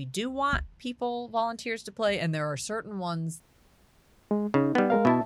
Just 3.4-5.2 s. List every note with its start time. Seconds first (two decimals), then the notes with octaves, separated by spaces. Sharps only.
4.31 G#3
4.54 C#3 D#4
4.75 G3 B3
4.90 G#3 A#4 F5
5.05 B2 E4 E5 A5